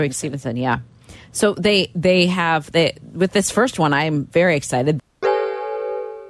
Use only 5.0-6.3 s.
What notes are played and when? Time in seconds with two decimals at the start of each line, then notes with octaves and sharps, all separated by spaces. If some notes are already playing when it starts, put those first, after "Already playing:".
5.23 G4 A4 B4 C#5 G#5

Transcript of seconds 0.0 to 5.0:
Tyrique Stevenson, yeah. So they they have they with this first one, I'm very excited.